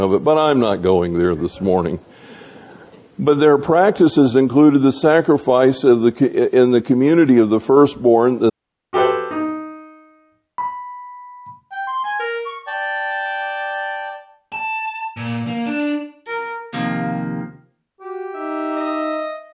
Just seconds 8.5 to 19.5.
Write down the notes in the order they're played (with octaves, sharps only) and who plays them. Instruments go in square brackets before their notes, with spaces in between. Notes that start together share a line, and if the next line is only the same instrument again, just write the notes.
[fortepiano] F#4 G4 A4 B4 C5
D#4
[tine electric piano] B5
[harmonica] G5
C6
G#5
A#4
C#6
[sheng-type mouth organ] D5 G5 A5
[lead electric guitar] A5
A#2
A#3
D4
[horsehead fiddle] A#4
[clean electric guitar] D#2 C3 F3 A#3
[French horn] F#4 [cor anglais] G4
[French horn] D#4 [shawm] E5
[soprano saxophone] D#5